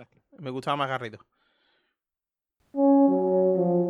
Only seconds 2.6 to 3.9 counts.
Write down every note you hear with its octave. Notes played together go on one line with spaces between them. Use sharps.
C#4
F#3
F3